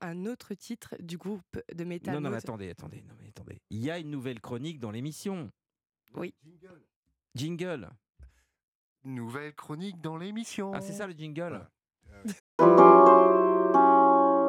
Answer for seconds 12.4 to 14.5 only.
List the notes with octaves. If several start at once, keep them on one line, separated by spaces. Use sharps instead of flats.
F3 G3 E4 B4
F#3 C#4 G4 C5
C5
C#4